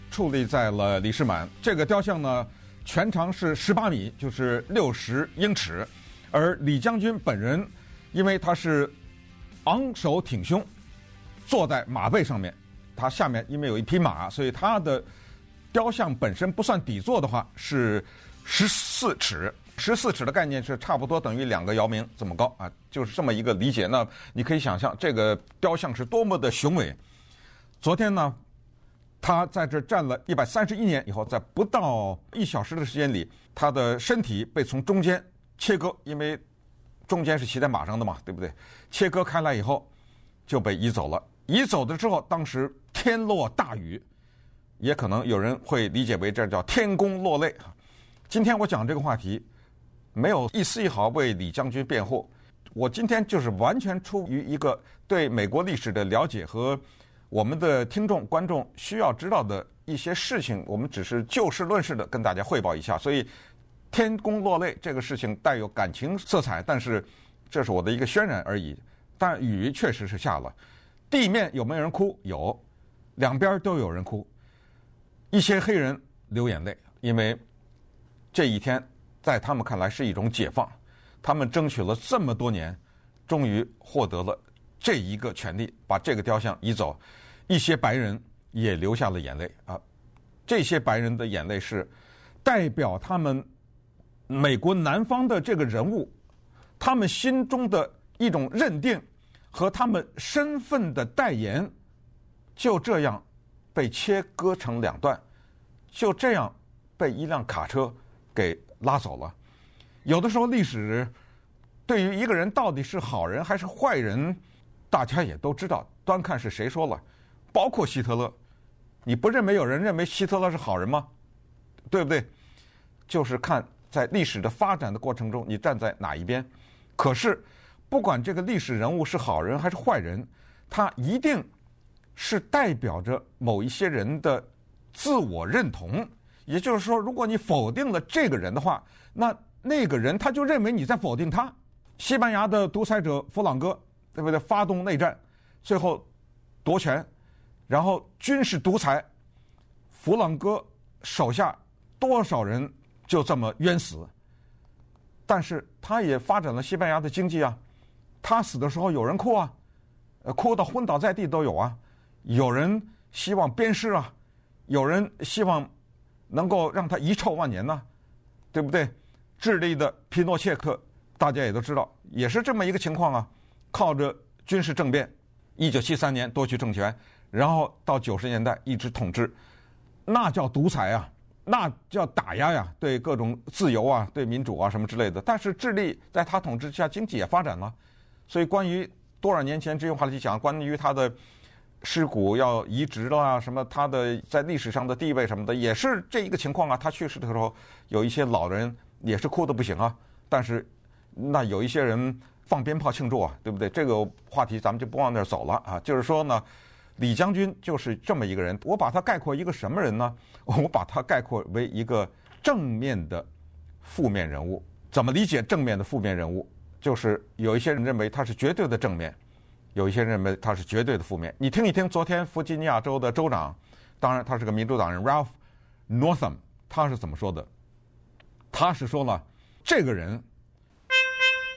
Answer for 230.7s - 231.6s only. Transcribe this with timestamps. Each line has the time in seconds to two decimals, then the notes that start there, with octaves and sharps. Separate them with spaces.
230.91 C5
231.20 C5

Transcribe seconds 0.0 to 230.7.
矗立在了李世满。这个雕像呢，全长是十八米，就是六十英尺。而李将军本人因为他是昂首挺胸坐在马背上面，他下面因为有一匹马，所以他的雕像本身不算底座的话是十四尺。十四尺的概念是差不多等于两个姚明这么高啊，就是这么一个理解。那你可以想象这个雕像是多么的雄伟。昨天呢，他在这站了一百三十一年以后，在不到一小时的时间里，他的身体被从中间切割，因为中间是骑在马上的嘛，对不对？切割开来以后就被移走了。移走的时候，当时天落大雨，也可能有人会理解为这叫天公落泪。今天我讲这个话题。没有一丝一毫为李将军辩护，我今天就是完全出于一个对美国历史的了解和我们的听众观众需要知道的一些事情，我们只是就事论事的跟大家汇报一下。所以天公落泪这个事情带有感情色彩，但是这是我的一个渲染而已。但雨确实是下了，地面有没有人哭？有，两边都有人哭，一些黑人流眼泪，因为这一天。在他们看来是一种解放，他们争取了这么多年，终于获得了这一个权利，把这个雕像移走。一些白人也流下了眼泪啊，这些白人的眼泪是代表他们美国南方的这个人物，他们心中的一种认定和他们身份的代言，就这样被切割成两段，就这样被一辆卡车给。拉走了。有的时候，历史对于一个人到底是好人还是坏人，大家也都知道，端看是谁说了。包括希特勒，你不认为有人认为希特勒是好人吗？对不对？就是看在历史的发展的过程中，你站在哪一边。可是，不管这个历史人物是好人还是坏人，他一定是代表着某一些人的自我认同。也就是说，如果你否定了这个人的话，那那个人他就认为你在否定他。西班牙的独裁者弗朗哥，对不对？发动内战，最后夺权，然后军事独裁，弗朗哥手下多少人就这么冤死。但是他也发展了西班牙的经济啊。他死的时候有人哭啊，哭到昏倒在地都有啊。有人希望鞭尸啊，有人希望。能够让他遗臭万年呢，对不对？智利的皮诺切克，大家也都知道，也是这么一个情况啊。靠着军事政变，一九七三年夺取政权，然后到九十年代一直统治，那叫独裁啊，那叫打压呀，对各种自由啊，对民主啊什么之类的。但是智利在他统治下，经济也发展了。所以关于多少年前这句话来讲，关于他的。尸骨要移植了啊，什么他的在历史上的地位什么的，也是这一个情况啊。他去世的时候，有一些老人也是哭得不行啊。但是，那有一些人放鞭炮庆祝啊，对不对？这个话题咱们就不往那儿走了啊。就是说呢，李将军就是这么一个人。我把他概括一个什么人呢？我把他概括为一个正面的负面人物。怎么理解正面的负面人物？就是有一些人认为他是绝对的正面。有一些认为他是绝对的负面。你听一听，昨天弗吉尼亚州的州长，当然他是个民主党人，Ralph Northam，他是怎么说的？他是说了，这个人